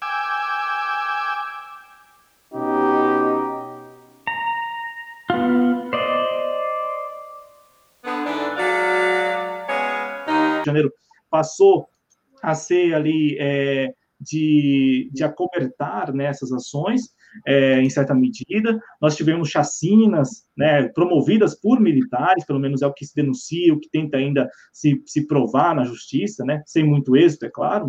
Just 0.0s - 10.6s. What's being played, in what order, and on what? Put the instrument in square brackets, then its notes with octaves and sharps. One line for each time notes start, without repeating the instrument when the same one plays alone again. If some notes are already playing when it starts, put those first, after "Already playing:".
[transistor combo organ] G5 G#5 D6 E6
[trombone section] B2 C#4 D#4 G4
[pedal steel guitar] A#5
B3 F4
C5 D5 D#5
[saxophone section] D3 B3
G#2 E3 D4 A4 D5
F#3 G#3 F#4 D5 F5
G#3 B3 C#4 C#5 F5
D#2 D#4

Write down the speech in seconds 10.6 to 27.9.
Janeiro, passou a ser ali é, de, de acobertar né, ações é, em certa medida. Nós tivemos chacinas né, promovidas por militares, pelo menos é o que se denuncia, o que tenta ainda se, se provar na justiça, né, sem muito êxito, é claro.